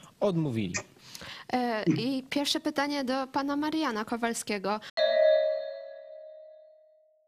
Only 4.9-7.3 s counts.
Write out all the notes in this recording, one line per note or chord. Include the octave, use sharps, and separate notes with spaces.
C#5 D#5 E5